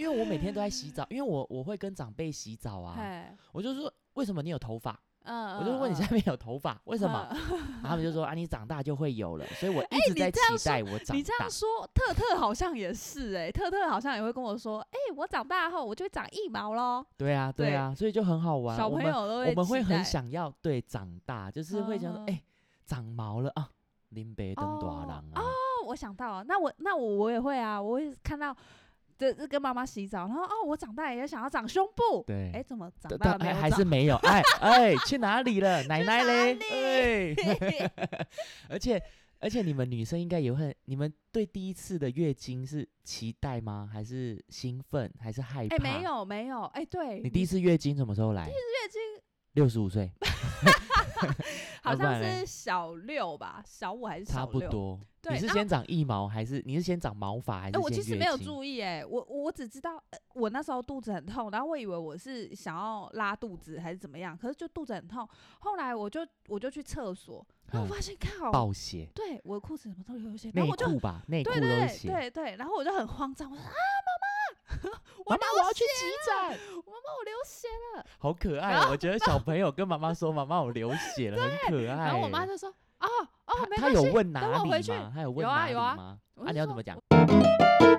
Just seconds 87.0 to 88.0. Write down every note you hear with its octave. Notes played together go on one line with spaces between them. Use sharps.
D3 E3 A#3 A4 A#4
F2 G#3 E4
D#5 E5
D5 F5
E4 A4 A#4 D#5 E5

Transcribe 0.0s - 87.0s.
因为我每天都在洗澡，因为我我会跟长辈洗澡啊，哎，我就说为什么你有头发？嗯，我就问你下面有头发，为什么？嗯？然后他们就说啊，你长大就会有了，所以我一哎直在期待我长大你这样。说，特特好像也是哎，特特好像也会跟我说，哎，我长大后我就会长一毛喽。对啊，对啊，所以就很好玩。小朋友都会我们会很想要对长大，就是会想说，嗯哎、长毛了啊，林北登大郎啊，哦，我想到了，那我那我我也会啊，我会看到。这这跟妈妈洗澡，然后哦，我长大也想要长胸部，对哎，怎么长但大了没有长还还是没有，哎 哎，去哪里了？奶奶嘞？哪哎，而且而且你们女生应该也会很，你们对第一次的月经是期待吗？还是兴奋？还是害怕？哎，没。有没有，哎，对，你第一次月经什么时候来？第一次月经六十五岁，好像是小六吧，小五还是差小六？不多。对然后你是先长一毛，还是你是先长毛发，还是哎、我其实没有注意、哎，我我只知道、呃我那时候肚子很痛，然后我以为我是想要拉肚子还是怎么样，可是就肚子很痛。后来我就我就去厕所，然后我嗯发现靠，暴血，对我的裤子怎么都流血，然内后我就裤吧，内裤对对对都是血。对对，然后我就很慌张，我说啊，妈妈，我妈妈，流我要去血急诊，妈妈我流血了，好可爱哦！我觉得小朋友跟妈妈说：“妈妈，我流血了， 很可爱。”然后我妈就说哦哦，没他关系，有问哪等我回去里吗？他有问哪里有啊有啊吗？啊，你要怎么讲？